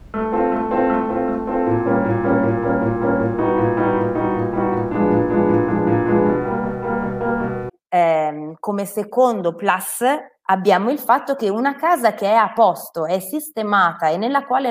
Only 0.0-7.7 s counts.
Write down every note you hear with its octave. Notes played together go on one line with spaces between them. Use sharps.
A3
C4 F4 A4
A3
C4 F4 A4
A3
C4 F4 A4
A3
C4 F4 A4
A#2
G3 A#3 C#4
A#2
G3 A#3 C#4
A#2
G3 A#3 C#4
A#2
G3 A#3 C#4
A#2
G3 B3 D#4 F#4
A#2
G3 B3 D#4 F#4
A#2
G3 B3 D#4 F#4
A#2
G3 B3 D#4 F#4
A#2
F3 G#3 B3 D4
A#2
F3 G#3 B3 D4
A#2
F3 G#3 B3 D4
A#2
F3 G#3 B3 D4
B2
G3 A#3
B2
G3 A#3
B2
G3 A#3
B2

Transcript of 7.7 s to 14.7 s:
ehm, come secondo plus abbiamo il fatto che una casa che è a posto, è sistemata e nella quale